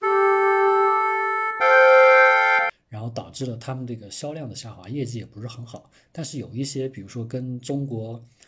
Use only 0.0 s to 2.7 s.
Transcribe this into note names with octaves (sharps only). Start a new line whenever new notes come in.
G4 A4
A4 C5 F5 G5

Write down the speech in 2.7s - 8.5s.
然后导致了他们这个销量的下滑，业绩也不是很好。但是有一些，比如说跟中国